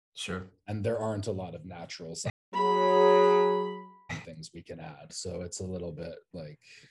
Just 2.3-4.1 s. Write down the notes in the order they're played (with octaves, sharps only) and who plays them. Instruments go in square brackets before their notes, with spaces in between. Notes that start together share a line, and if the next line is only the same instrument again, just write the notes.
[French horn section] F#3 G#4 [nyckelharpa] B5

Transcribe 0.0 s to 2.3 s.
Sure. And there aren't a lot of natural